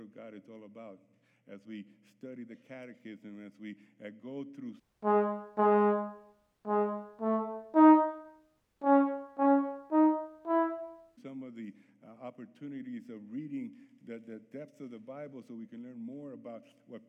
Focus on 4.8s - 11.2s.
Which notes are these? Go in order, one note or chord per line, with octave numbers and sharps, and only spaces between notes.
G#3
G#3
G#3
A3
D#4
C#4
C#4
D#4
E4